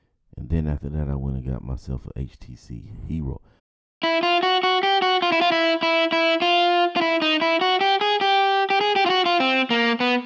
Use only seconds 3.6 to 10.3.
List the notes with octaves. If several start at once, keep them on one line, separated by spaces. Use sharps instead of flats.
E4
F4
F#4
F#4
G4
F#4
F4
E4
F4
E4
E4
E4
F4
F4
E4
D#4
E4
F#4
G4
G#4
G4
G4
G#4
G4
F4
F#4
F4
C4
A#3
B3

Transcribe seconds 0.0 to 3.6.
And then after that, I went and got myself a HTC Hero.